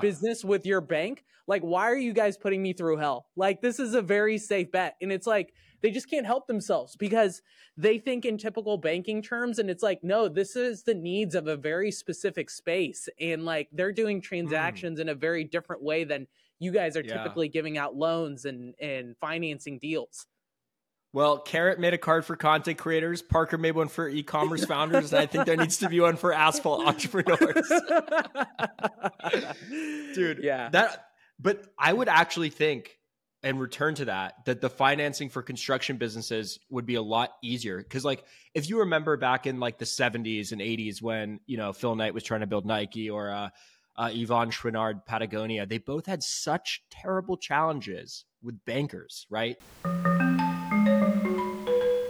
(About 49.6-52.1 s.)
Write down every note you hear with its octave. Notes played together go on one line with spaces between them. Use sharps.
F3
F3
C4
A5
G#3
C#5
G3
F#4
B5
B4
B4